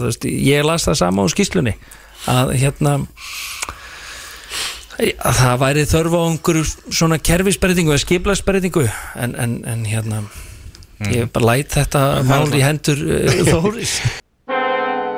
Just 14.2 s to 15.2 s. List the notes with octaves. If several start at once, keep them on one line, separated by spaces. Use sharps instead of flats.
D3 G#3 B3 C4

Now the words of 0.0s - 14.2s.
Veist, ég las það sama á skýslunni að hérna það væri þörf á einhverju svona kerfisbreytingu eða skiplagsbreytingu en, en, en hérna ég bara læt þetta mál í hendur uh, Þóris.